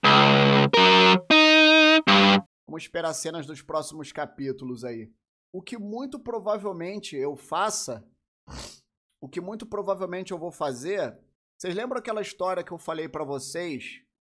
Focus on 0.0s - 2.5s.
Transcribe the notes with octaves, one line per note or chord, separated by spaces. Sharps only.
C#2
F#3 A#4
D#4
G2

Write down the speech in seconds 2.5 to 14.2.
Vamos esperar cenas dos próximos capítulos aí. O que muito provavelmente eu faça. O que muito provavelmente eu vou fazer. Vocês lembram aquela história que eu falei para vocês?